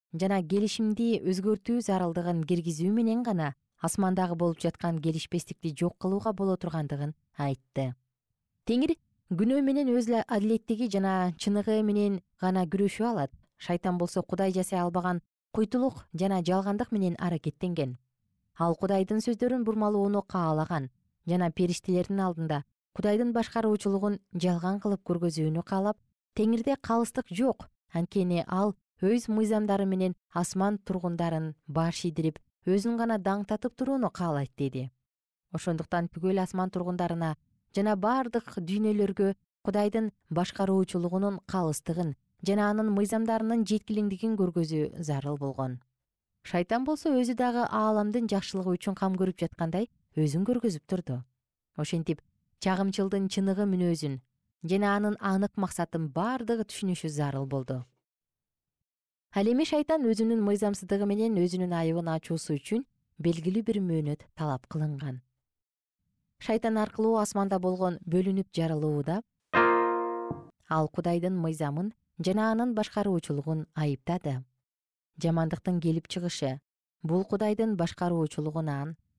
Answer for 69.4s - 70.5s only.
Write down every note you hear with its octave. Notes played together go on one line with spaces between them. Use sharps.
A#3 F4 C5 D#5